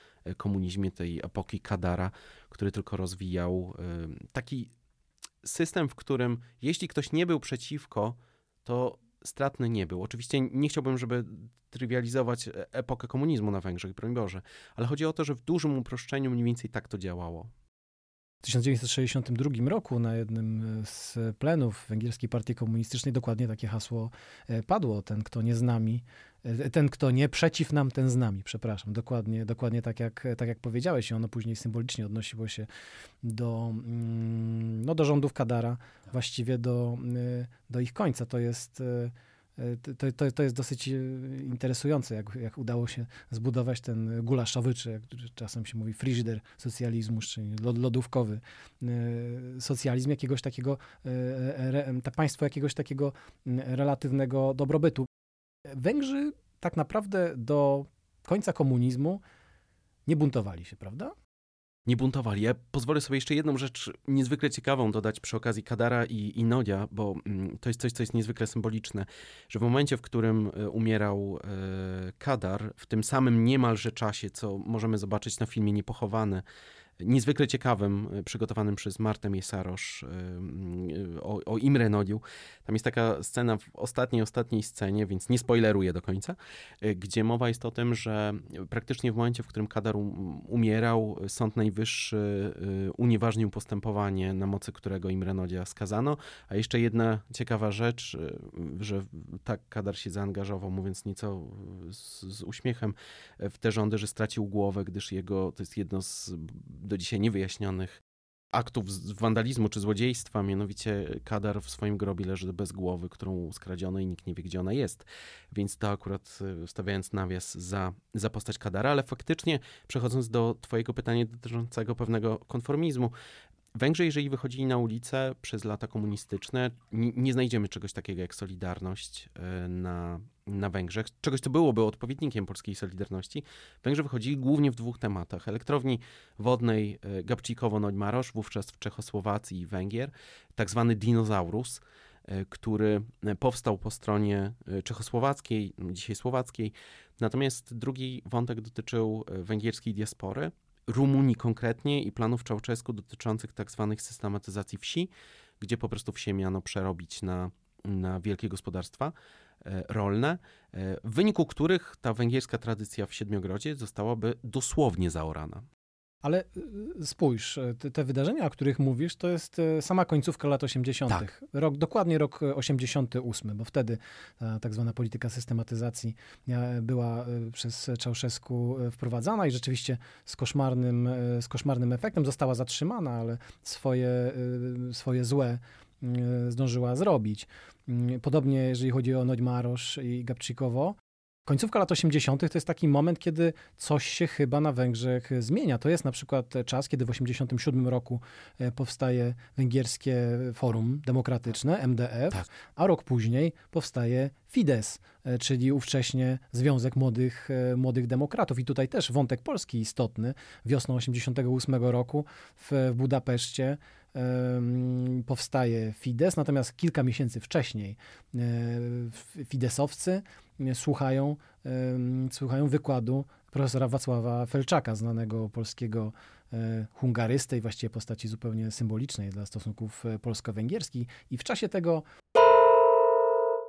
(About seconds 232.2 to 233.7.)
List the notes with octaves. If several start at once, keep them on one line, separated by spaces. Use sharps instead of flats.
A4 A#4 C5 E5 A#5 B5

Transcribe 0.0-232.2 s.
e, komunizmie tej epoki Kadara, który tylko rozwijał taki system, w którym jeśli ktoś nie był przeciwko, to stratny nie był. Oczywiście nie chciałbym, żeby trywializować e, epokę komunizmu na Węgrzech, broń Boże, ale chodzi o to, że w dużym uproszczeniu mniej więcej tak to działało. W 1962 roku na jednym z plenów Węgierskiej Partii Komunistycznej dokładnie takie hasło e, padło. Ten, kto nie z nami, e, ten, kto nie przeciw nam, ten z nami. Przepraszam. Dokładnie, dokładnie tak, jak, tak jak powiedziałeś. I ono później symbolicznie odnosiło się do, mm, no, do rządów Kadara, właściwie do, e, do ich końca. To jest to, to, to jest dosyć e, interesujące, jak, jak udało się zbudować ten gulaszowy, czy jak czasem się mówi frigider socjalizmu, czyli lodówkowy e, socjalizm, jakiegoś takiego, e, państwo jakiegoś takiego relatywnego dobrobytu. Węgrzy tak naprawdę do końca komunizmu nie buntowali się, prawda? Nie buntowali. Ja pozwolę sobie jeszcze jedną rzecz niezwykle ciekawą dodać przy okazji Kadara i, i Nodia, bo mm, to jest coś, co jest niezwykle symboliczne, że w momencie, w którym e, umierał e, Kadar, w tym samym niemalże czasie, co możemy zobaczyć na filmie Niepochowany, niezwykle ciekawym, e, przygotowanym przez Martę Miesarosz e, o, o Imre Nodiu. Tam jest taka scena w ostatniej, ostatniej scenie, więc nie spoileruję do końca, e, gdzie mowa jest o tym, że praktycznie w momencie, w którym Kadar um, umierał, Sąd Najwyższy unieważnił postępowanie, na mocy którego Imre Nodia skazano. A jeszcze jedna ciekawa rzecz, że tak Kadar się zaangażował, mówiąc nieco z, z uśmiechem, w te rządy, że stracił głowę, gdyż jego, to jest jedno z do dzisiaj niewyjaśnionych aktów wandalizmu czy złodziejstwa, mianowicie Kadar w swoim grobie leży bez głowy, którą skradziono i nikt nie wie, gdzie ona jest. Więc to akurat e, stawiając nawias za, za postać Kadara, ale faktycznie przechodząc do twojego pytania dotyczącego pewnego konformizmu, Węgrzy, jeżeli wychodzili na ulicę przez lata komunistyczne, nie, nie znajdziemy czegoś takiego jak Solidarność e, na, na Węgrzech, czegoś, co byłoby odpowiednikiem polskiej Solidarności. Węgrzy wychodzili głównie w dwóch tematach. Elektrowni wodnej e, Gabčíkovo-Noďmaroš, wówczas w Czechosłowacji i Węgier, tak zwany dinozaurus, e, który powstał po stronie czechosłowackiej, dzisiaj słowackiej. Natomiast drugi wątek dotyczył węgierskiej diaspory, Rumunii konkretnie i planów Czałczesku dotyczących tak zwanych systematyzacji wsi, gdzie po prostu wsie miano przerobić na, na wielkie gospodarstwa e, rolne, e, w wyniku których ta węgierska tradycja w Siedmiogrodzie zostałaby dosłownie zaorana. Ale y, spójrz, te, te, wydarzenia, o których mówisz, to jest sama końcówka lat 80. Tak. Rok, dokładnie rok 88, bo wtedy ta tak zwana polityka systematyzacji była przez Czałszewsku wprowadzana i rzeczywiście z koszmarnym, z koszmarnym efektem została zatrzymana, ale swoje, swoje złe zdążyła zrobić. Podobnie jeżeli chodzi o Noćmarosz i Gabczykowo, Końcówka lat 80. to jest taki moment, kiedy coś się chyba na Węgrzech zmienia. To jest na przykład czas, kiedy w 87 roku e, powstaje Węgierskie Forum Demokratyczne, MDF, tak. a rok później powstaje Fidesz, e, czyli ówcześnie Związek Młodych, e, Młodych Demokratów. I tutaj też wątek polski istotny. Wiosną 88 roku w, w Budapeszcie powstaje Fidesz, natomiast kilka miesięcy wcześniej um, Fideszowcy słuchają, um, słuchają wykładu profesora Wacława Felczaka, znanego polskiego e, hungarysty i właściwie postaci zupełnie symbolicznej dla stosunków e, polsko-węgierskich. I w czasie tego,